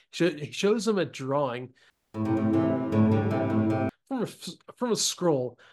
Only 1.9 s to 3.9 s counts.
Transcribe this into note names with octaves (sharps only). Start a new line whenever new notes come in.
A2
C3
A2
C3 E3
A2 D3
D3 G3
C3 E3
A2
C3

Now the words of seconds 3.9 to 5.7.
from a, from a scroll.